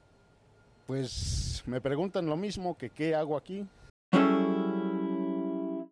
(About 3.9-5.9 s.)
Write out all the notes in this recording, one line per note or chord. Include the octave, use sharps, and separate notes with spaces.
F#3 G3 C#4 E4 G#4 A4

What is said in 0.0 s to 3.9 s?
Pues me preguntan lo mismo que qué hago aquí,